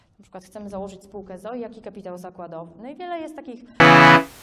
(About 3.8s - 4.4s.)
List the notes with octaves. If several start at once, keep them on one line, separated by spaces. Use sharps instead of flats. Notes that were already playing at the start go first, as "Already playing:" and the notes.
Already playing: C#3 E3 B3 E4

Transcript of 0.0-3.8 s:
Na przykład chcemy założyć spółkę ZOI, jaki kapitał zakładowy? No i wiele jest takich